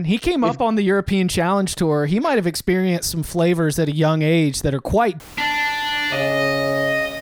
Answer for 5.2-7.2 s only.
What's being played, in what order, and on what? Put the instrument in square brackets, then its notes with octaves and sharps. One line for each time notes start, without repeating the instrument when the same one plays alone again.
[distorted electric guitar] D4
[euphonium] C#3 [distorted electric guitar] D#5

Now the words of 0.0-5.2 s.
He came up on the European Challenge Tour. He might have experienced some flavors at a young age that are quite